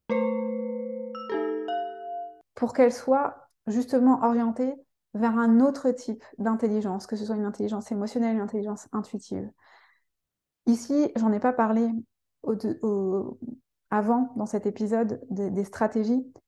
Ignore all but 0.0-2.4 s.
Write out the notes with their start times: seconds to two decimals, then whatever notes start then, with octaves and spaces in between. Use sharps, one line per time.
0.09 A3 B4 C5
1.15 E6
1.30 D#4 G4 A4
1.68 F5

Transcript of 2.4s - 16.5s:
pour qu'elles soient justement orientées vers un autre type d'intelligence, que ce soit une intelligence émotionnelle, une intelligence intuitive. Ici, j'en ai pas parlé avant dans cet épisode des stratégies,